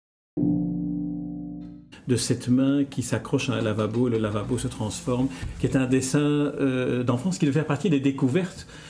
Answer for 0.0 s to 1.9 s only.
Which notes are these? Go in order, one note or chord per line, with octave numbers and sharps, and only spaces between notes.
A#1 B2 D3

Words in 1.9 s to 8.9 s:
de cette main qui s'accroche à un lavabo et le lavabo se transforme, qui est un dessin d'enfance qui devait faire partie des découvertes